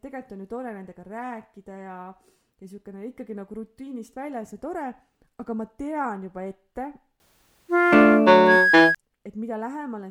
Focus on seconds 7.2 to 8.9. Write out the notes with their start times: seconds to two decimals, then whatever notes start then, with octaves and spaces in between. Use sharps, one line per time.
7.70 F4
7.92 A3 D4
8.27 F#3 C#5
8.47 G#6
8.73 E3